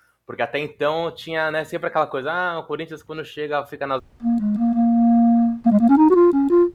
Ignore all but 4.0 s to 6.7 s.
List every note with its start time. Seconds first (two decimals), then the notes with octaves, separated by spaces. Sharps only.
4.23 A#3
4.40 G#3
4.58 A#3
4.75 A#3
5.66 A#3
5.72 G#3
5.80 A#3
5.89 C#4
5.98 D#4
6.10 F#4
6.15 F4
6.33 C#4
6.50 F4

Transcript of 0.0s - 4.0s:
Porque até então tinha né, sempre aquela coisa, ah, o Corinthians quando chega fica nas